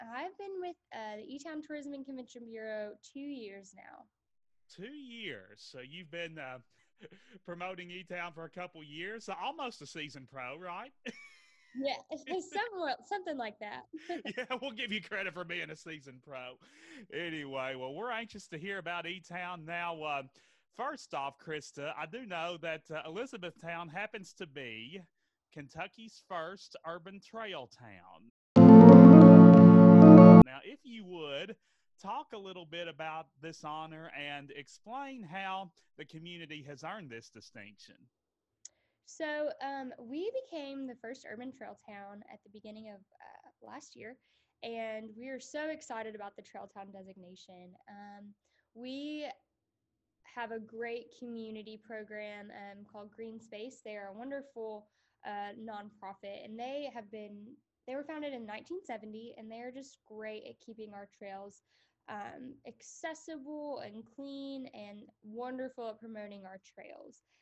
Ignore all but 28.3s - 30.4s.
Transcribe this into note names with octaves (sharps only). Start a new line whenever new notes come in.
A2 F3 C4
A3
A#3
C#4
C4
C#4
D#4
C#4
A2 F3
D#4
C#5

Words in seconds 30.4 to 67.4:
Now, if you would talk a little bit about this honor and explain how the community has earned this distinction. So, um, we became the first urban trail town at the beginning of uh, last year, and we are so excited about the trail town designation. Um, we have a great community program um, called Green Space. They are a wonderful uh, nonprofit, and they have been they were founded in 1970, and they are just great at keeping our trails um, accessible and clean, and wonderful at promoting our trails.